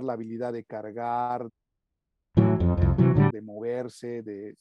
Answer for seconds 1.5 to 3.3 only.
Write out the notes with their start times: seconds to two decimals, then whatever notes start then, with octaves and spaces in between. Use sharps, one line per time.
2.37 A2 E3 F#3
2.60 F2
2.77 C2 F2
2.98 C3 E3 F#3
3.15 A2 D3 F#3 G3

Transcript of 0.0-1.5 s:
la habilidad de cargar,